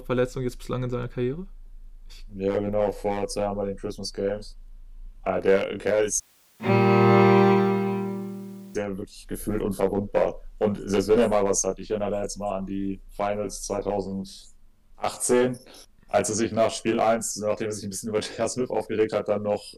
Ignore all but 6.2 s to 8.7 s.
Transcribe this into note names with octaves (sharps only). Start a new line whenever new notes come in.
A#2 G3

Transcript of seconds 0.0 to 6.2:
Verletzung jetzt bislang in seiner Karriere. Ja, genau, vor zwei Jahren bei den Christmas Games. Ah, der Kerl ist